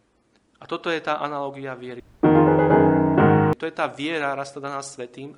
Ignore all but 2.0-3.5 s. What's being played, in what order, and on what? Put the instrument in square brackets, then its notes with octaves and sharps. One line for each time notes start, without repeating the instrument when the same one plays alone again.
[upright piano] F2 D#3 D#4 F#4
F4 G#4
G#4 B4
G#4 B4
F#2 D#3 G#4 B4
G#2 D#3 F#4 A#4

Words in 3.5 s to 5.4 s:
To je tá viera daná svetým.